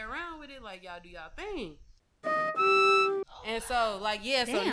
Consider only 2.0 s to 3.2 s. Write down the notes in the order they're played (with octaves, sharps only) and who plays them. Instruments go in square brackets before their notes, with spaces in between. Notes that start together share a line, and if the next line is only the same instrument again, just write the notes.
[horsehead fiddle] D#5
[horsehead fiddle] G4 [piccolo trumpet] E6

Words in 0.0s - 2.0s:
around with it, like y'all do y'all thing.